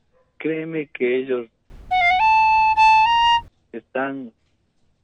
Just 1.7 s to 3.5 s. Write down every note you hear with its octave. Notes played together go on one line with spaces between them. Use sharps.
F#5
F5
F#5
A5
A5
A#5